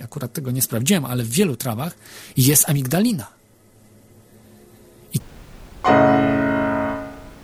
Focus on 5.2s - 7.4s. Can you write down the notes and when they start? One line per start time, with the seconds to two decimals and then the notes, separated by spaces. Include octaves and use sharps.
5.84 F#1 A2 D#5 F#5 C6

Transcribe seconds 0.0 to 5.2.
akurat tego nie sprawdziłem, ale w wielu trawach jest amigdalina. I